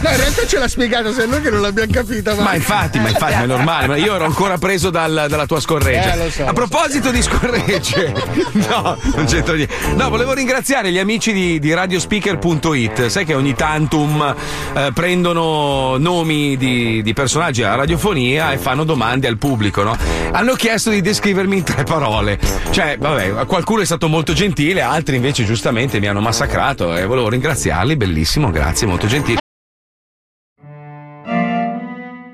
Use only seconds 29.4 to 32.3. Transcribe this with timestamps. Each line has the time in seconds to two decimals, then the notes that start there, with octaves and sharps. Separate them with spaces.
30.61 D3
31.26 F3 G3 A#3 D5 E5 F5
31.70 B3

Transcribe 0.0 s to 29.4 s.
No, in realtà ce l'ha spiegato, se noi che non l'abbiamo capita. Ma infatti, ma infatti, ma è normale, ma io ero ancora preso dal- dalla tua scorreggia. Eh, lo so, A proposito di scorregge, no, non c'entra niente. No, volevo ringraziare gli amici di, di radiospeaker.it. Sai che ogni tantum eh, prendono nomi di, di personaggi alla radiofonia e fanno domande al pubblico, no? Hanno chiesto di descrivermi in tre parole. Cioè, vabbè, qualcuno è stato molto gentile, altri invece giustamente mi hanno massacrato e volevo ringraziarli, bellissimo, grazie, molto gentile.